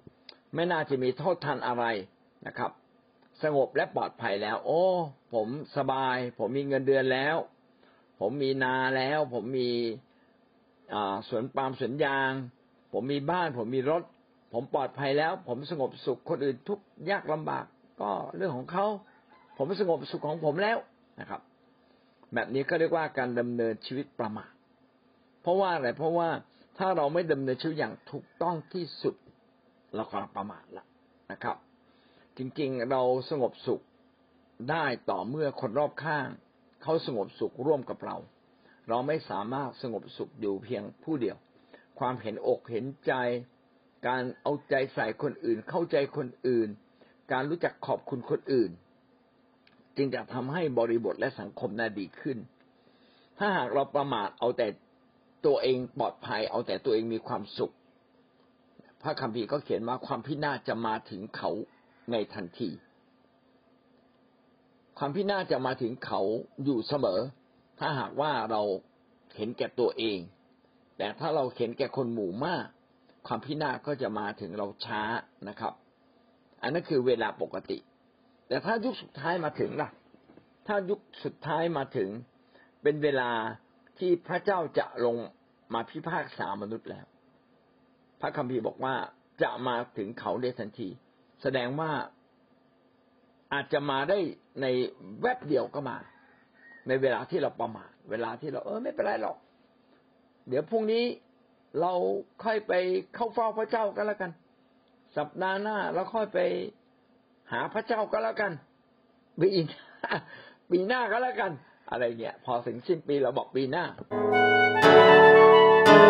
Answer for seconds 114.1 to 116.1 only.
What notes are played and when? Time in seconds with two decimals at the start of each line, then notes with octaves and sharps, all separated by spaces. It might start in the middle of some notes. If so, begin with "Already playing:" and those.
Already playing: A2 G#3 B3
114.32 F#5
114.75 A5
114.82 D3 F#3 A3 G#5
114.97 B5
115.09 A5
115.22 A5
115.34 C#6
115.51 B5
115.69 A5
115.86 E3 G#3 D4 A5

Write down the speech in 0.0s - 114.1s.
ไม่น่าจะมีโทษทันอะไรนะครับสงบและปลอดภัยแล้ว โอ้ผมสบาย ผมมีเงินเดือนแล้วผมมีนาแล้ว ผมมีสวนปาล์มสวนยางผมมีบ้าน ผมมีรถผมปลอดภัยแล้ว ผมสงบสุขคนอื่นทุกยากลำบากก็เรื่องของเขาผมสงบสุขของผมแล้วนะครับแบบนี้ก็เรียกว่าการดำเนินชีวิตประมาทเพราะว่าอะไรเพราะว่าถ้าเราไม่ดำเนินชีวิตอย่างถูกต้องที่สุดเราก็ประมาทละนะครับจริงๆเราสงบสุขได้ต่อเมื่อคนรอบข้างเขาสงบสุขร่วมกับเราเราไม่สามารถสงบสุขอยู่เพียงผู้เดียวความเห็นอกเห็นใจการเอาใจใส่คนอื่น เข้าใจคนอื่นการรู้จักขอบคุณคนอื่นจึงจะทำให้บริบทและสังคมน่าดีขึ้นถ้าหากเราประมาทเอาแต่ตัวเองปลอดภัย เอาแต่ตัวเองมีความสุขพระคัมภีร์ก็เขียนว่าความพินาศจะมาถึงเขาในทันทีความพินาศจะมาถึงเขาอยู่เสมอถ้าหากว่าเราเห็นแก่ตัวเองแต่ถ้าเราเห็นแก่คนหมู่มากความพินาศก็จะมาถึงเราช้านะครับอันนั้นคือเวลาปกติแต่ถ้ายุคสุดท้ายมาถึงล่ะถ้ายุคสุดท้ายมาถึงเป็นเวลาที่พระเจ้าจะลงมาพิพากษามนุษย์แล้วพระคัมภีร์บอกว่าจะมาถึงเขาได้ทันทีแสดงว่าอาจจะมาได้ในแวบเดียวก็มาในเวลาที่เราประมาทเวลาที่เราเออไม่เป็นไรหรอกเดี๋ยวพรุ่งนี้เราค่อยไปเข้าเฝ้าพระเจ้าก็แล้วกันสัปดาห์หน้าเราค่อยไปหาพระเจ้าก็แล้วกันปีปีหน้าก็แล้วกันอะไรเงี้ย พอถึงสิ้นปีเราบอกปีหน้า